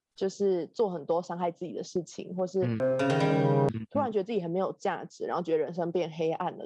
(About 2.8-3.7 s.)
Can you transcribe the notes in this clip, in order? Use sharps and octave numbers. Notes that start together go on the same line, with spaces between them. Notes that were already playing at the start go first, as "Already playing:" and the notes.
Already playing: C3
C#3
D#3
G3
C#3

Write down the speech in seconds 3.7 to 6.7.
突然觉得自己很没有价值，然后觉得人生变黑暗了。